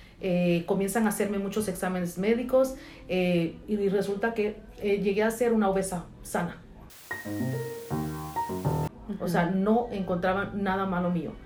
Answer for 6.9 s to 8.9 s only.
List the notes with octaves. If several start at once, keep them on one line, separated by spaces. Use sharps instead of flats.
A#6
G#2
C3
A#4
D#2
A#5
F#2
D#1